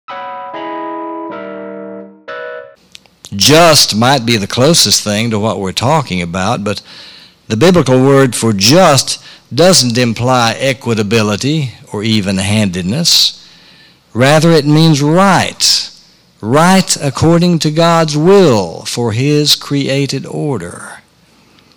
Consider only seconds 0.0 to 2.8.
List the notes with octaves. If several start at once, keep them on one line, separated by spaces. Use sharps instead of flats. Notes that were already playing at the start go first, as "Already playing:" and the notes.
C#5 F#5 G5 B5 D#6 E6
E4 G#4 D#5 A#5 B5
G3 D#4 A#4 E5
B4 C#5 D#5 E6 F#6 A6